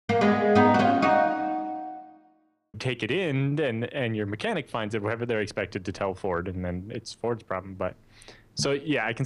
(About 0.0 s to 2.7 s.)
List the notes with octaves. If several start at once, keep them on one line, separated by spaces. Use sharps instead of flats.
A#3
G#3 B3
B3 D#4
F#4
C#4 F4
D#4 F#4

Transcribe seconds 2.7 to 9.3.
take it in and and your mechanic finds it, whatever, they're expected to tell Ford, and then it's Ford's problem. But so yeah, I can